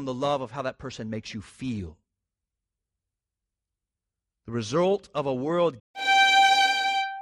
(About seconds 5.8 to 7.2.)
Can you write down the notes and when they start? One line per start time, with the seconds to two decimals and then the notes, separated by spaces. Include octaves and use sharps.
6.02 G5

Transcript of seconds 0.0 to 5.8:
the love of how that person makes you feel. The result of a world